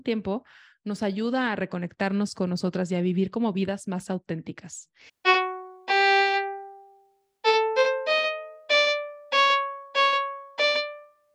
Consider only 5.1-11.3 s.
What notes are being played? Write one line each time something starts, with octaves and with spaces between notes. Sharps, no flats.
F#4
G4
A4
C5
D#5
D5
C#5
C#5
D5